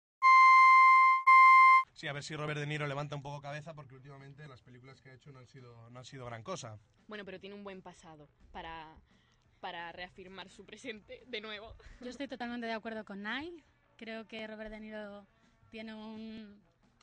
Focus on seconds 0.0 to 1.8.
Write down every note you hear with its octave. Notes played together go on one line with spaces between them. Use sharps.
C6
C6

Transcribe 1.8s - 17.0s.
Sí, a ver si Robert De Niro levanta un poco cabeza porque últimamente las películas que ha hecho no han sido, no han sido gran cosa. Bueno, pero tiene un buen pasado para, para reafirmar su presente de nuevo. Yo estoy totalmente de acuerdo con Nai. Creo que Robert De Niro tiene un